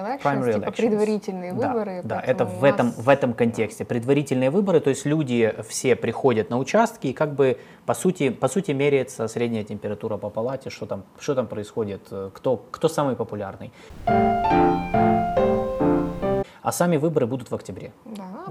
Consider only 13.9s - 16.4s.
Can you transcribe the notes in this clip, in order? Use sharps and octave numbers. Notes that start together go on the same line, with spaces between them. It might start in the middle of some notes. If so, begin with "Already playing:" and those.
A2 G3 F5
A5
F2 D3 F3 G5
A2 F3 F5
A2 G3 C5
F2 D3 F3
C3 G3 D5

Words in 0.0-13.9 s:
elections, primary типа elections. предварительные Да, выборы. Да, это в этом, нас- в этом контексте. Предварительные выборы, то есть люди все приходят на участки и как бы по сути, по сути меряется средняя температура по палате, что там, что там происходит, э, кто, кто самый популярный.